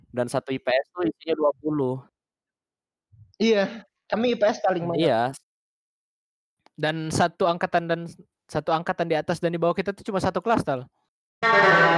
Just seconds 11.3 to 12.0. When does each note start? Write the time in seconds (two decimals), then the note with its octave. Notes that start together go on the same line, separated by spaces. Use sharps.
11.43 A3
11.53 G3
11.62 F#3
11.71 E3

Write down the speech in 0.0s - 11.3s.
Dan satu IPS tuh isinya 20. Iya, kami IPS paling banyak. Iya, Dan satu angkatan dan satu angkatan di atas dan di bawah kita tuh cuma satu kelas tal.